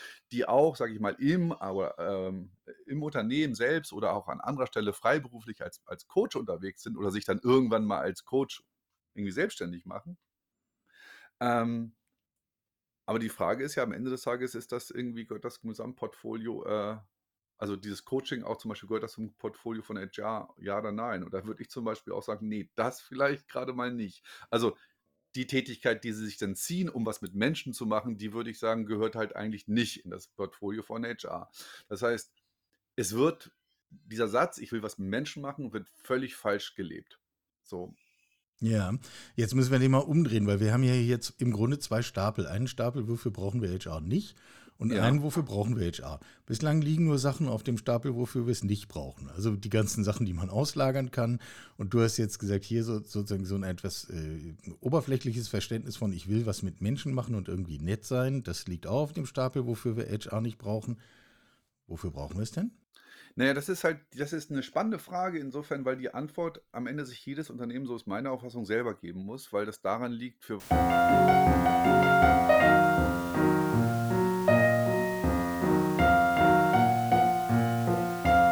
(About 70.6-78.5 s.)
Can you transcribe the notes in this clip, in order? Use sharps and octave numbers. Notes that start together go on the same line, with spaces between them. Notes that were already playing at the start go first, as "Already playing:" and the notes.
F2 F#5
F5
C#3 F#3 F5
F#5
F2
F#5
C#3 F#3 F5
F5
F2 F#5
D#5
D#3 F#3 F5
F2
D#3 F#3
A#2
F#3
A#2 D#5
F#3
F2
D#3 F#3
F2 F5
D#3 F#3 F5
A#2 F#5
F3 F#5
A#2
F3
F2 F5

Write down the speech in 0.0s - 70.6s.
die auch, sage ich mal, im, aber, ähm, im Unternehmen selbst oder auch an anderer Stelle freiberuflich als, als Coach unterwegs sind oder sich dann irgendwann mal als Coach irgendwie selbstständig machen. Ähm, aber die Frage ist ja am Ende des Tages, ist das irgendwie, das Gesamtportfolio, äh, also dieses Coaching auch zum Beispiel, gehört das zum Portfolio von HR, ja oder nein? Oder würde ich zum Beispiel auch sagen, nee, das vielleicht gerade mal nicht. Also die Tätigkeit, die sie sich dann ziehen, um was mit Menschen zu machen, die würde ich sagen, gehört halt eigentlich nicht in das Portfolio von HR. Das heißt, es wird, dieser Satz, ich will was mit Menschen machen, wird völlig falsch gelebt. So, ja, jetzt müssen wir den mal umdrehen, weil wir haben ja jetzt im Grunde zwei Stapel. Einen Stapel, wofür brauchen wir HR nicht und ja. einen, wofür brauchen wir HR. Bislang liegen nur Sachen auf dem Stapel, wofür wir es nicht brauchen. Also die ganzen Sachen, die man auslagern kann. Und du hast jetzt gesagt, hier so, sozusagen so ein etwas äh, oberflächliches Verständnis von, ich will was mit Menschen machen und irgendwie nett sein. Das liegt auch auf dem Stapel, wofür wir HR nicht brauchen. Wofür brauchen wir es denn? Naja, das ist halt, das ist eine spannende Frage insofern, weil die Antwort am Ende sich jedes Unternehmen, so ist meine Auffassung, selber geben muss, weil das daran liegt, für